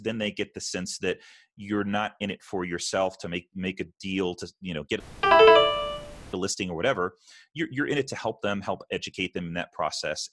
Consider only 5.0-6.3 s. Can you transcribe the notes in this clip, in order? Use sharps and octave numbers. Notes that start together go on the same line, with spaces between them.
G4
E4
A4
E4
D5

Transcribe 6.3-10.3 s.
a listing or whatever. You're you're in it to help them help educate them in that process.